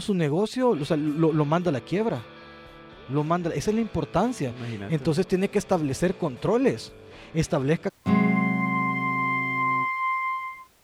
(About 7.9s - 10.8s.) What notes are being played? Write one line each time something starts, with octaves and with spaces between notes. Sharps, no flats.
C3 F#3 G#3 C6